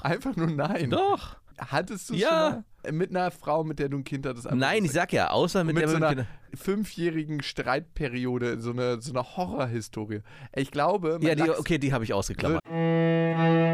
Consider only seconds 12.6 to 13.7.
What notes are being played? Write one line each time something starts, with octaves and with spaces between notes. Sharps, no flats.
E3
E3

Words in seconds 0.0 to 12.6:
Einfach nur nein. Doch. Hattest du Ja. schon mal mit einer Frau, mit der du ein Kind hattest? Nein, ich sag ja, außer mit, mit der so einer fünfjährigen Streitperiode, so eine, so eine Horrorhistorie. Ich glaube, Ja, die, okay, die habe ich ausgeklammert.